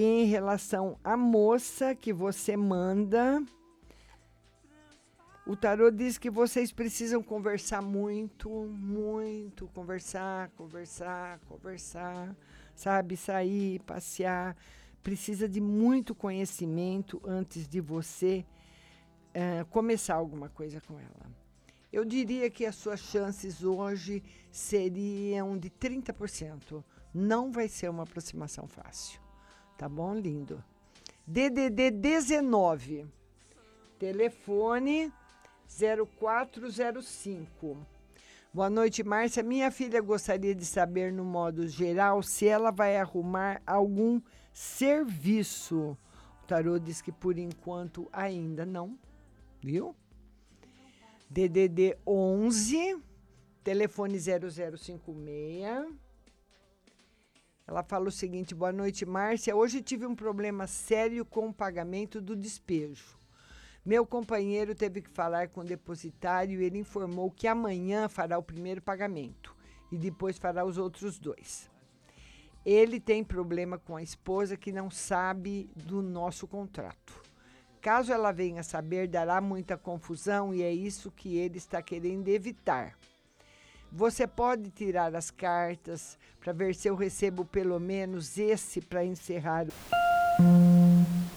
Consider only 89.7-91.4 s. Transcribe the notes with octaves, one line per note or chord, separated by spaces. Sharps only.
F5
F3